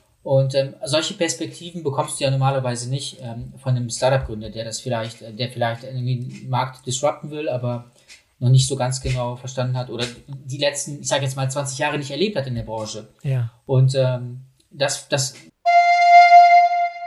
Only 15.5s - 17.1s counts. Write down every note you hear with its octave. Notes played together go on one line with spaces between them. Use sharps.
F5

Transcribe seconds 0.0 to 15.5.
Und ähm, solche Perspektiven bekommst du ja normalerweise nicht ähm, von einem Startup-Gründer, der das vielleicht, äh, der vielleicht irgendwie einen Markt disrupten will, aber noch nicht so ganz genau verstanden hat oder die letzten, ich sage jetzt mal, 20 Jahre nicht erlebt hat in der Branche. Ja. Und ähm, das, das